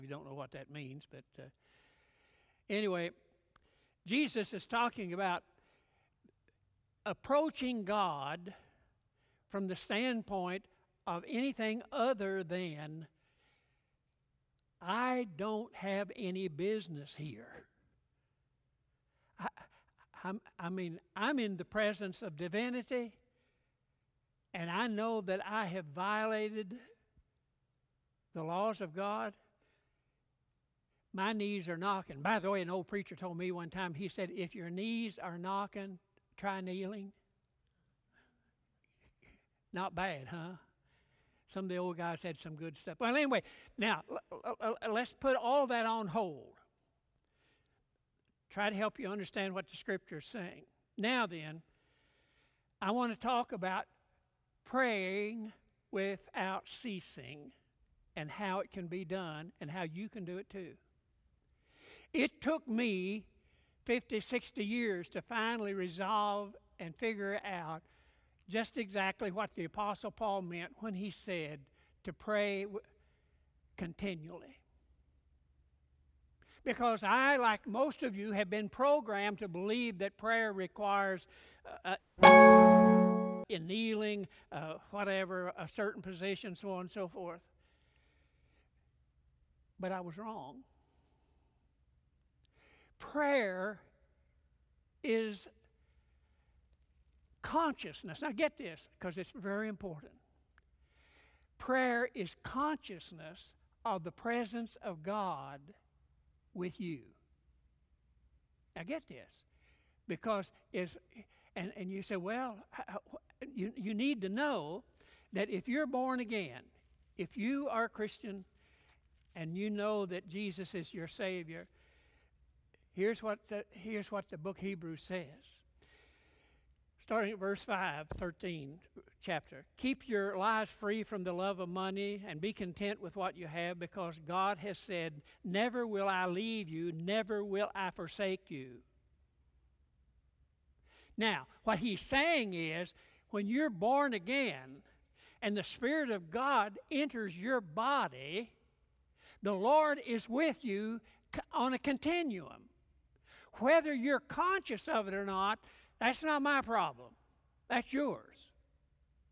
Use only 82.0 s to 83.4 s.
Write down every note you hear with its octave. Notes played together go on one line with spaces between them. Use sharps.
F#3 A3 C#5 G#5 C#6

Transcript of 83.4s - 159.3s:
kneeling, uh, whatever, a certain position, so on and so forth. But I was wrong prayer is consciousness. Now, get this because it's very important. Prayer is consciousness of the presence of God with you. Now, get this because it's, and, and you say, well, you, you need to know that if you're born again, if you are a Christian and you know that Jesus is your Savior, Here's what the, here's what the book Hebrews says. Starting at verse 5, 13 chapter. Keep your lives free from the love of money and be content with what you have because God has said, Never will I leave you, never will I forsake you. Now, what he's saying is, when you're born again and the Spirit of God enters your body, the Lord is with you on a continuum. Whether you're conscious of it or not, that's not my problem. That's yours.